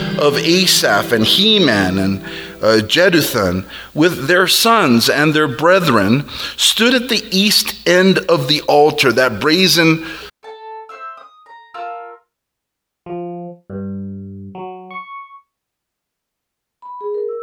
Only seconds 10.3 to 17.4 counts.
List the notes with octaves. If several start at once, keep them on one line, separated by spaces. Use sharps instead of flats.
A4 A5
C5 E5 E6
D#6
A#5
F4 A#4 A5 E6
F3
G2
F#3
C#6
B5
G#4
A#4
E6